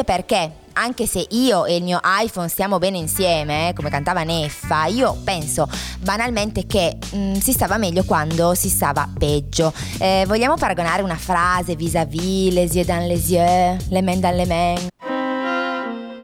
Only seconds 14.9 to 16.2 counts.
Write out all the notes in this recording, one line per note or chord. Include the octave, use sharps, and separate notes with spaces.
C4 D#4 B5
F4
A#3 C5